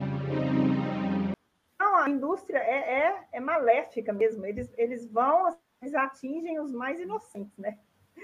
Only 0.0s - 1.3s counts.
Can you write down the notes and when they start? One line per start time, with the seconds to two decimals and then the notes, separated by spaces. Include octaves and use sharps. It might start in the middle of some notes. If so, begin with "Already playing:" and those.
Already playing: F2 C#3 G3
0.26 C4 D#4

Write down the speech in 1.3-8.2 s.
Não, a indústria é, é, é maléfica mesmo. Eles, eles vão, eles atingem os mais inocentes, né?